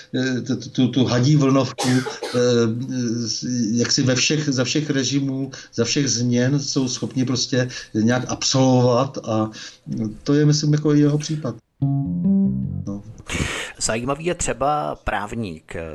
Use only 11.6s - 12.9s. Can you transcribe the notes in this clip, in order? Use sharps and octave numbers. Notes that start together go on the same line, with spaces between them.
C#3
F2
G3
C2
F#1